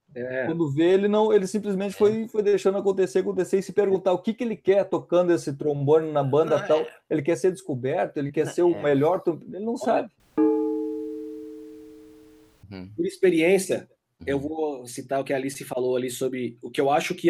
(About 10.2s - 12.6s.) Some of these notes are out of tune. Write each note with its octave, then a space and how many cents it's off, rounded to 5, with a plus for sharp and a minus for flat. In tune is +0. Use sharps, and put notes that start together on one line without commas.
D#4 +0 A4 +0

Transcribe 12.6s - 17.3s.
Uhum. Por experiência, eu vou citar o que a Alice falou ali sobre o que eu acho que